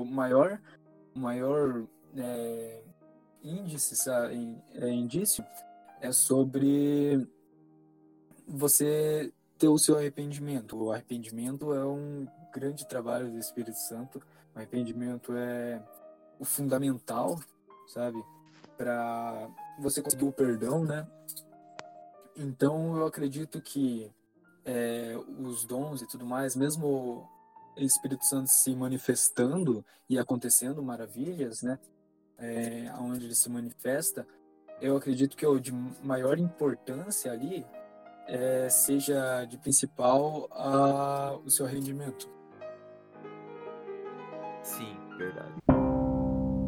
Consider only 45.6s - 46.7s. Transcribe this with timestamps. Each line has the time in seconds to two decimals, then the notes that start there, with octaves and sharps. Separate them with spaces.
45.69 G1 C2 G3 C4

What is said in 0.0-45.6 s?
O maior, maior é, índice, sabe, é, indício é sobre você ter o seu arrependimento. O arrependimento é um grande trabalho do Espírito Santo. O arrependimento é o fundamental, sabe, para você conseguir o perdão, né? Então eu acredito que é, os dons e tudo mais, mesmo o Espírito Santo se manifestando e acontecendo maravilhas, né? É, onde ele se manifesta, eu acredito que é o de maior importância ali é, seja de principal a, o seu rendimento. Sim, verdade.